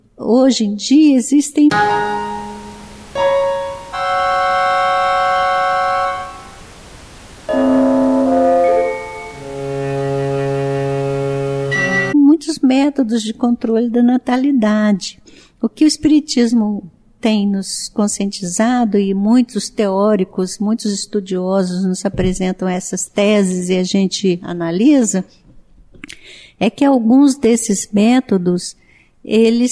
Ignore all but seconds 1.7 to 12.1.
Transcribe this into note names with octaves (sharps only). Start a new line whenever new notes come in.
G#3
A#5
C#5 A#5 B5
C#5 F#5 G5 C6 E6
A2 C4 D#5
F3
A4 C#7
C#3
C3 F#3 G4 B6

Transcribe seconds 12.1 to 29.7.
muitos métodos de controle da natalidade. O que o Espiritismo tem nos conscientizado e muitos teóricos, muitos estudiosos nos apresentam essas teses e a gente analisa, é que alguns desses métodos eles